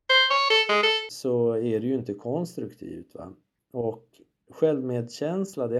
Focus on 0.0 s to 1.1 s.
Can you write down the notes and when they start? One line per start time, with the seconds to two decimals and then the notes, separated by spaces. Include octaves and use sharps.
0.10 C5
0.30 C#5
0.50 A4
0.69 G#3
0.83 A4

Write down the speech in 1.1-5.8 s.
så är det ju inte konstruktivt. Va? Och självmedkänsla, det